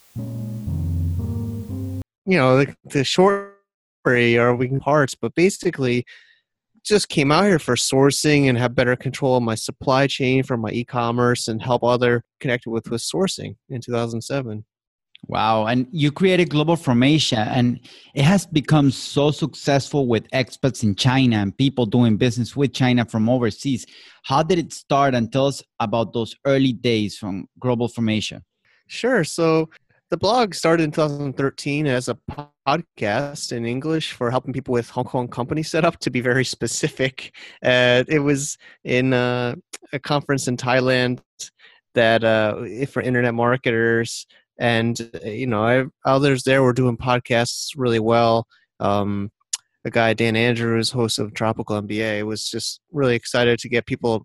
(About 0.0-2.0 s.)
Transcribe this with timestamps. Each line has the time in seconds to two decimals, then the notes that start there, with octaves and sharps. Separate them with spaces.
0.16 A#2 G#3 C#4
0.67 F2 C3 D#3
1.18 G#2 G3 A#3
1.69 G2 G3 C4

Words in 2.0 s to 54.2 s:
you know the, the short story are we parts but basically just came out here for sourcing and have better control of my supply chain for my e-commerce and help other connected with with sourcing in 2007 Wow. And you created Global from Asia, and it has become so successful with expats in China and people doing business with China from overseas. How did it start? And tell us about those early days from Global from Asia. Sure. So the blog started in 2013 as a podcast in English for helping people with Hong Kong company setup. To be very specific, uh, it was in uh, a conference in Thailand that uh, for internet marketers, and you know, I, others there were doing podcasts really well. Um, a guy Dan Andrews, host of Tropical MBA, was just really excited to get people,